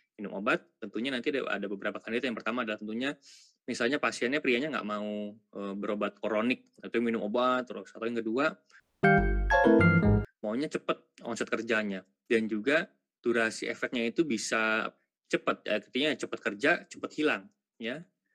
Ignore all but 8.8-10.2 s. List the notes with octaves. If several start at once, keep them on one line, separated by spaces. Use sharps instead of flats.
D#3 G3 G4 F5 G6 C#7
G1
C5 C#5 F5 A5 G#6
A3 C4 E4 A#4 B4
G2 E3 F3 F6 C7
A1 G#2 G#3